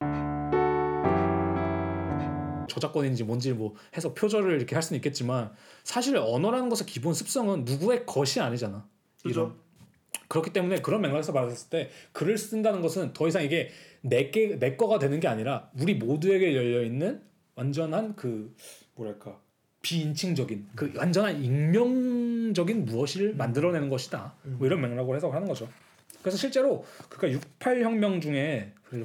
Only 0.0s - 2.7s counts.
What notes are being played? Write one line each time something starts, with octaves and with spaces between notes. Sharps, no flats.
D2 D3
F#4 A4
F#2 E3 E4 G4
E4
E2 D3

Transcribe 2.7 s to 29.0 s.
저작권인지 뭔지 뭐 해서 표절을 이렇게 할 수는 있겠지만 사실 언어라는 것의 기본 습성은 누구의 것이 아니잖아. 그죠? 그렇기 때문에 그런 맥락에서 말했을 때 글을 쓴다는 것은 더 이상 이게 내게 내 거가 되는 게 아니라 우리 모두에게 열려 있는 완전한 그 뭐랄까 비인칭적인 그 완전한 익명적인 무엇을 만들어내는 것이다. 뭐 이런 맥락으로 해석을 하는 거죠. 그래서 실제로 그러니까 68 혁명 중에 그래서